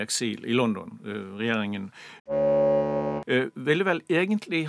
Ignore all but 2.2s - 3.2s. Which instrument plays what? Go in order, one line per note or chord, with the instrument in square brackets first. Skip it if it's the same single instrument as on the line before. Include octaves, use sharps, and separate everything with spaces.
[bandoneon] D2 [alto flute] C#5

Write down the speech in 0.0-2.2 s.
eksil i London, regjeringen,